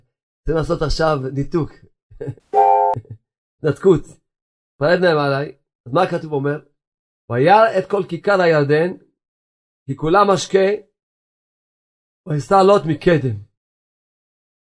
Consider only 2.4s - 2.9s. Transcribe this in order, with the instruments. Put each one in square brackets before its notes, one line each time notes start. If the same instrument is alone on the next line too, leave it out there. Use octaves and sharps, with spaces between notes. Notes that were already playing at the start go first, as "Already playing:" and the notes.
[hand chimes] G#4 C5 F5 A5 [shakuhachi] G5